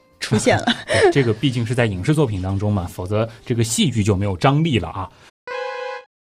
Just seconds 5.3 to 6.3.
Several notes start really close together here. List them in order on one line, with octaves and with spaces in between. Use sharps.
B4 C5 G#5